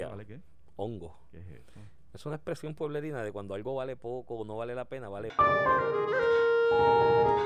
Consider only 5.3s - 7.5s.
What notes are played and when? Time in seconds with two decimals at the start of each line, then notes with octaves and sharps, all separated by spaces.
5.39 D5 D6
5.66 C5 C6
5.79 A#4
5.92 G#4
6.06 G#4
6.13 C5
6.19 A#4
6.71 G#5
6.79 A#5
6.87 G#5
6.94 A#5
7.02 G#5
7.10 A#5
7.17 G#5
7.24 G#4 A#5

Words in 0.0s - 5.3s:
a ¿Vale qué? hongo. ¿Qué es eso? Es una expresión pueblerina de cuando algo vale poco o no vale la pena, vale